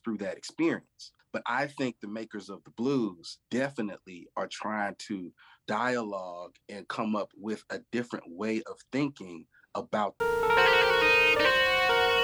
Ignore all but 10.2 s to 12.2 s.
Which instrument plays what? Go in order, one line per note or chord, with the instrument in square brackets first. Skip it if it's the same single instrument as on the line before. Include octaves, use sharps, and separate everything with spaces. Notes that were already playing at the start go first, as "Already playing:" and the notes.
Already playing: [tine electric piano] A4 A#4
A4
A#4
[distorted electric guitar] F#4 [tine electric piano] C5
[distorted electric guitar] G4
F#4
G4
F#4
D#4
[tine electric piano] D5
[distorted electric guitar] D#4
[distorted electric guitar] F#4 [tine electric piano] C5
[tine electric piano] A#4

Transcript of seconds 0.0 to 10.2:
through that experience. But I think the makers of the blues definitely are trying to dialogue and come up with a different way of thinking about